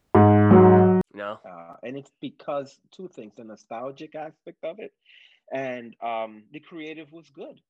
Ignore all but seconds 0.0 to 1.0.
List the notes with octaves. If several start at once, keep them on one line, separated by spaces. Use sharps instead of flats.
G#2
F#3